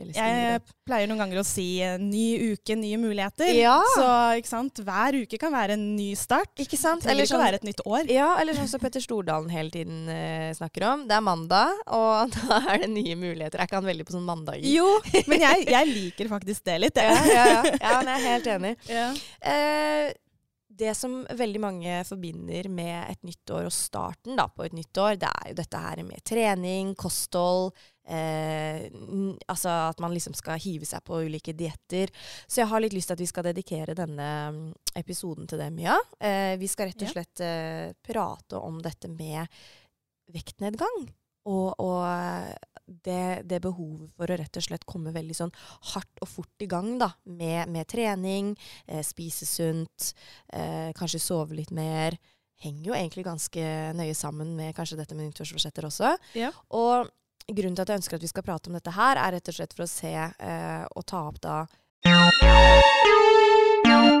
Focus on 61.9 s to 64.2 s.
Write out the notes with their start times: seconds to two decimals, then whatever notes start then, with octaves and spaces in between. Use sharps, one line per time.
62.05 F3 F6 A#6
62.42 A1 C#5 A5 A#5
63.05 G#4 A4
63.85 A#3 D4 F6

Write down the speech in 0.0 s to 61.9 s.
Eller Jeg pleier noen ganger å si eh, ny uke, nye muligheter. Ja. Så ikke sant? hver uke kan være en ny start. Ikke sant? Det trenger Eller ikke å sånn, være et nytt år. ja, eller sånn som Petter Stordalen hele tiden uh, snakker om. Det er mandag, og da er det nye muligheter. Er ikke han veldig på sånn mandager? Jo, men jeg, jeg liker faktisk det litt. Ja, jeg. ja, ja. ja men jeg er helt enig. Ja. Eh, det som veldig mange forbinder med et nytt år og starten da, på et nytt år, det er jo dette her med trening, kosthold, eh, altså at man liksom skal hive seg på ulike dietter. Så jeg har litt lyst til at vi skal dedikere denne mm, episoden til det, Mia. Eh, vi skal rett og slett eh, prate om dette med vektnedgang. Og, og det, det behovet for å rett og slett komme veldig sånn hardt og fort i gang da, med, med trening, eh, spise sunt, eh, kanskje sove litt mer. Henger jo egentlig ganske nøye sammen med kanskje dette med nyttårsforsetter også. Ja. Og grunnen til at jeg ønsker at vi skal prate om dette her, er rett og slett for å se eh, og ta opp da